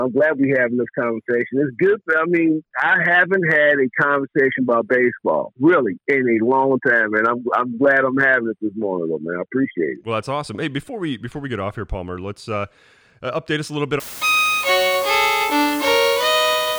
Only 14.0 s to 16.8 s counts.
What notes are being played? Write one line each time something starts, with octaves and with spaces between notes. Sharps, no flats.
D#6
F#4 C#5
G#4 A4
D4
A#4 C#5
B4 D#5